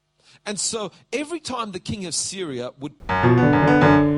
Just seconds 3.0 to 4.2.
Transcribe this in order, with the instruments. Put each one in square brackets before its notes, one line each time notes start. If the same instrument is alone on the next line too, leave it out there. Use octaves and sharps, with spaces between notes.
[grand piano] F#2
[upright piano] B2 [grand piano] F3
[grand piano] B3
[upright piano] D3
[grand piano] F#2
[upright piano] D3
[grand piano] B3
[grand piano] F#2 [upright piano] D3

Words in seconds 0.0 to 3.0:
And so every time the king of Syria would